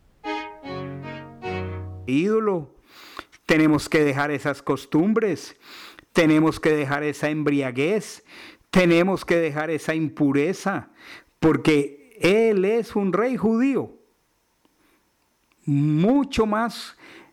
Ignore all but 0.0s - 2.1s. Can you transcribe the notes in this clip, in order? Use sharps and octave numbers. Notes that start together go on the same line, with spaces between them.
D#4 G#4
F#2 C#3 F#3 C#4 F#4
A#3 D#4
F#2 D#3 F#3 F#4 A#4